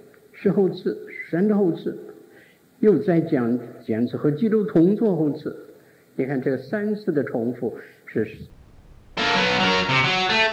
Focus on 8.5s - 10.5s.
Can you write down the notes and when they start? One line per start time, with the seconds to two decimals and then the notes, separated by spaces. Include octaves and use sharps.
9.18 A#3 A4
9.34 F#3 B3
9.60 F#3 A#4
9.89 C3
10.04 F#3
10.29 A3